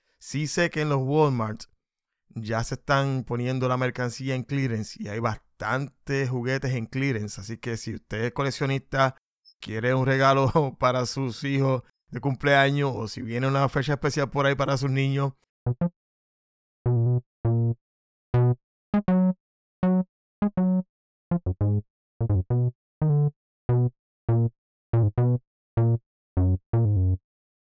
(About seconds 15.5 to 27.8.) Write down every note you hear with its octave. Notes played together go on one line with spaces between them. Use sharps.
B2
F3
B2
A#2
B2
A#2
B2
G#3
F#3
F#3
G#3
F#3
F3
F#2
G#2
A#2
G#2
F#2
B2
D#3
D3
B2
A#2
A#2
G#2
B2
A#2
F#2
A#2
G#2
F#2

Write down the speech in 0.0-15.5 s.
Sí sé que en los Walmart ya se están poniendo la mercancía en clearance y hay bastantes juguetes en clearance. Así que si usted es coleccionista, quiere un regalo para sus hijos de cumpleaños o si viene una fecha especial por ahí para sus niños